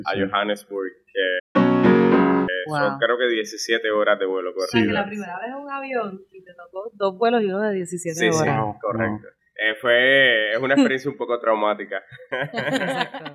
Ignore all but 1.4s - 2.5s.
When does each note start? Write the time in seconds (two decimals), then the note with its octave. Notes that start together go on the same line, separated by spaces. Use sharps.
1.55 B2 F#3 C#4
1.83 D#2 C#3 F#3 A#3
2.11 C#2 C#3 F#3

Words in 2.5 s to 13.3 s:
Wow. son creo que 17 horas de vuelo. O correcto. sea, Sí, que la primera vez en un avión y te tocó dos vuelos y uno de 17 Sí, sí, horas. Wow, correcto. Eh, fue, es una experiencia un poco traumática. Exacto.